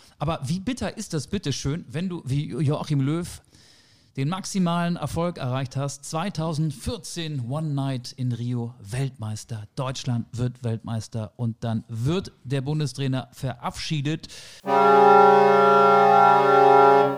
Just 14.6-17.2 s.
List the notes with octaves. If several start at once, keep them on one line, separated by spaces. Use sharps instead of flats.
C#3 G3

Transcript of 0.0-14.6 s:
Aber wie bitter ist das bitteschön, wenn du wie Joachim Löw den maximalen Erfolg erreicht hast. 2014 One Night in Rio Weltmeister. Deutschland wird Weltmeister und dann wird der Bundestrainer verabschiedet